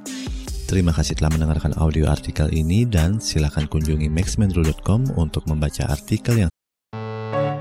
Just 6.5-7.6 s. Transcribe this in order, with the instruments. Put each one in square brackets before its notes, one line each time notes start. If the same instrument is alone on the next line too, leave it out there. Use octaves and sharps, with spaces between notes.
[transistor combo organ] A2
[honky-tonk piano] D3 C#5